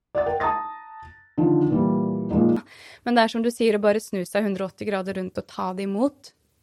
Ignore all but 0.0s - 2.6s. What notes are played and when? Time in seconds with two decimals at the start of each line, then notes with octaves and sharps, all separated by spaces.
0.15 D5 F#5 A6
0.26 A#4 G5
0.40 A5 A#5 D#6 A6 A#6
1.38 D3 D#3 F3
1.70 A#2 E3 G3
2.31 A#2 F3 G#3 D#4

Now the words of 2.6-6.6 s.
Da. Men det er som du sier, å bare snu seg 180 grader rundt og ta det imot.